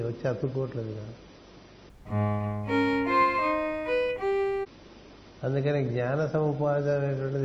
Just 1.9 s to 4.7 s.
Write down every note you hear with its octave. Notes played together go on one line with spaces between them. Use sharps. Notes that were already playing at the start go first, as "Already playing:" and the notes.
G#2
C#4 A#4
F4 C5
D#4
B4
G4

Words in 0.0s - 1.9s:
వచ్చి అతుక్కోవట్లేదు కదా.